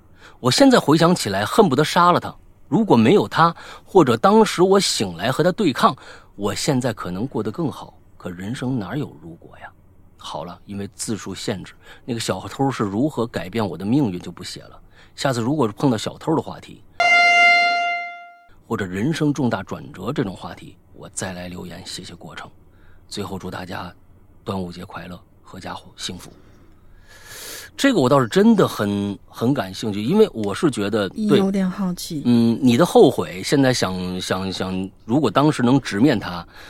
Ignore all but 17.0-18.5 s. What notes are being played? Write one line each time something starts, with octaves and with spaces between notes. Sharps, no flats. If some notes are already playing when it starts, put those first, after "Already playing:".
Already playing: F5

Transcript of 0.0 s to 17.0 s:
我现在回想起来，恨不得杀了他。如果没有他，或者当时我醒来和他对抗，我现在可能过得更好。可人生哪有如果呀？好了，因为字数限制，那个小偷是如何改变我的命运就不写了。下次如果是碰到小偷的话题，